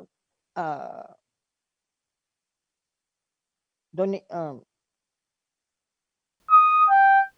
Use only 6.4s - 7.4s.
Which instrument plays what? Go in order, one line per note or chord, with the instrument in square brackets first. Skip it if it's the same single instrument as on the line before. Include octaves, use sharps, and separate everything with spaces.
[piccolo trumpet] D#6
G5